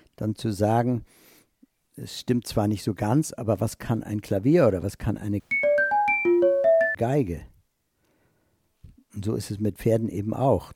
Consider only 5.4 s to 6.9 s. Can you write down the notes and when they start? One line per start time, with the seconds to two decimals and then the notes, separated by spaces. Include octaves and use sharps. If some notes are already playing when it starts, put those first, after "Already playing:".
5.51 C#7
5.63 D5
5.78 G6
5.91 G#5
6.08 D7
6.25 F4
6.42 C#5
6.64 E5
6.81 A6